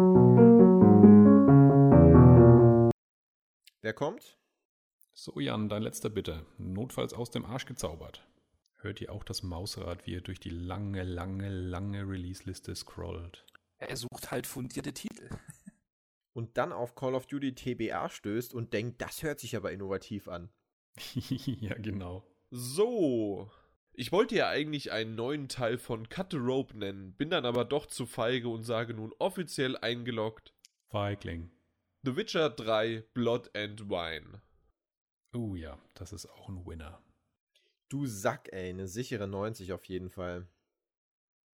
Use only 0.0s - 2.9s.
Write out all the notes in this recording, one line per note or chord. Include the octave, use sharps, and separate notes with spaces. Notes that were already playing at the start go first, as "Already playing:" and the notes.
Already playing: F#3
B2
A#3
F#3
G#2
G#3
C#4
C#3
C#3
E2
B2
A#2
A#2